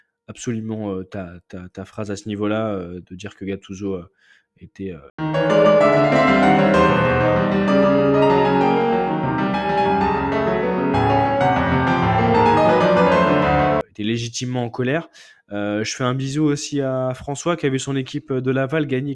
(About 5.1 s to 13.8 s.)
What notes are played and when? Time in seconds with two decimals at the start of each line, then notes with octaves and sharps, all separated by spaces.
5.18 D#3
5.33 E3 C#5
5.50 G#3 D5
5.65 G#3 D5
5.80 D3 E5
5.93 E5
5.96 D3
6.04 F5
6.12 C4 E5
6.27 G3 F5
6.43 D#3 F#5
6.58 G3 C#5
6.74 E2 C5
6.89 B2
7.05 E2
7.20 D#4
7.36 G3
7.51 G3
7.68 C#3 D5
7.83 C#3
7.99 C#3
8.14 C#3 D#5
8.22 A#5
8.30 F#3 A5
8.45 C#3 G#5
8.61 A#3 G5
8.76 A#3
8.92 F#3
9.07 D#3
9.23 C3
9.38 G3
9.54 G3 G#5
9.69 G3
9.77 G#5
9.85 F#2
10.01 C#2 A5
10.16 C#3
10.32 A3
10.47 F#3
10.63 B3
10.78 C#3
10.94 A2 G#5
11.10 C#4
11.25 C#4
11.41 C3 F#5
11.56 F2
11.72 C3
11.87 F3 G5
12.02 A2
12.18 A#3
12.34 G#2 A5
12.46 G#5
12.49 D#3
12.57 D#5
12.65 F#3 B4
12.80 F3 D5
12.96 F#2 B4
13.06 C#5
13.12 A3 C5
13.27 D3
13.42 D2
13.59 A3